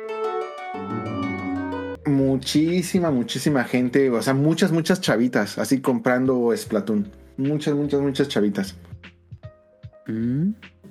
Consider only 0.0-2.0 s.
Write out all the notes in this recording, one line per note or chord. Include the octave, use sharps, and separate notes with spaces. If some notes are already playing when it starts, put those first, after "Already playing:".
Already playing: A3
A4
F#4
D5
F#4
G2 A4
A#2 F#4
A2
F#2 D5
G2
F#4
F#2 F#4
D#4
B4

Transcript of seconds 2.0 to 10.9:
muchísima, muchísima gente, o sea, muchas, muchas chavitas, así comprando Splatoon. Muchas, muchas, muchas chavitas. Mm.